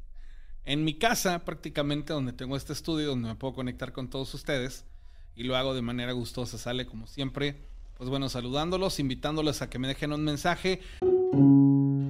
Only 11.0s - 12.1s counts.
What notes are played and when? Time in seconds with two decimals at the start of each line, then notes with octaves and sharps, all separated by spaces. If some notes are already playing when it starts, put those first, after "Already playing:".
11.02 F#4
11.33 C#3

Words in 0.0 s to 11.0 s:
en mi casa prácticamente, donde tengo este estudio, donde me puedo conectar con todos ustedes. Y lo hago de manera gustosa, sale como siempre pues bueno, saludándolos, invitándolos a que me dejen un mensaje.